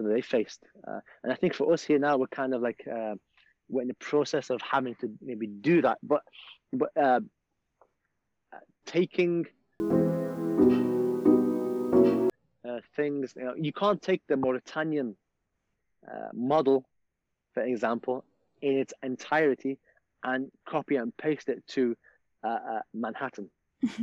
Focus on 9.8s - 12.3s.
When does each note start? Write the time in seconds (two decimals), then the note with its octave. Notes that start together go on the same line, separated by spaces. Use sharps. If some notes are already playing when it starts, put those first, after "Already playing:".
Already playing: E3 G#3
9.90 E3 G#3 C4
10.58 B2 G3 B3 D#4
11.25 B2 G3 B3 D#4
11.92 B2 F#3 A#3 C#4 E4